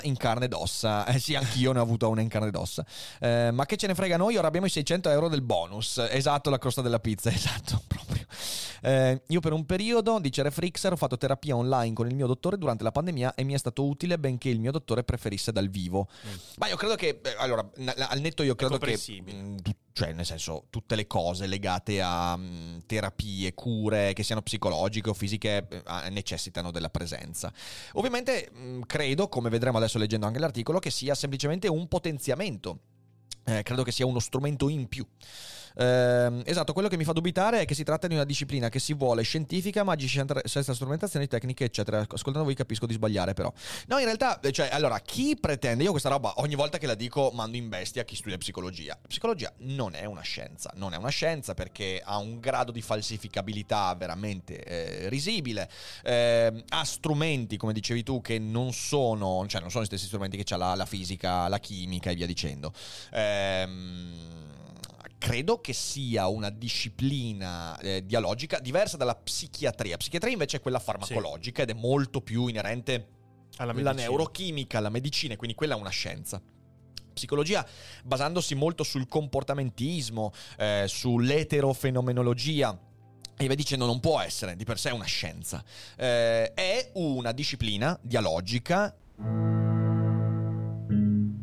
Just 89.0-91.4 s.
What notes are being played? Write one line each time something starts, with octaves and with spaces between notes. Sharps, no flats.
A2 E3
G#2 C3 G#3